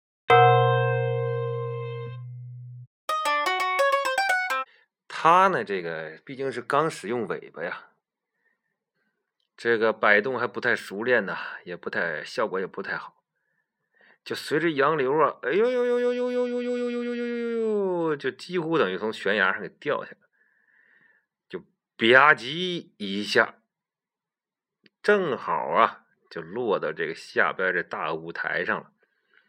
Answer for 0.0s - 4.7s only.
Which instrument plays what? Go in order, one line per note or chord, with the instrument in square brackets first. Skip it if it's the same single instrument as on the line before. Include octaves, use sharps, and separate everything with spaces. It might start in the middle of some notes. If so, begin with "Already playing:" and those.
[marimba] B2 E6 [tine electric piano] A#4 [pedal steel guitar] C5 [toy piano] F#5
[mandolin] D#5
D4
F#4
F#4
C#5
C#5
C5
G5
F#5
C4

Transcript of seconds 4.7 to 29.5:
它呢，这个毕竟是刚使用尾巴呀，这个摆动还不太熟练呢，也不太效果也不太好。就随着洋流啊，哎呦呦呦呦呦呦呦呦呦呦呦呦呦呦，就几乎等于从悬崖上给掉下来，就吧唧一下，正好啊，就落到这个下边这大舞台上了，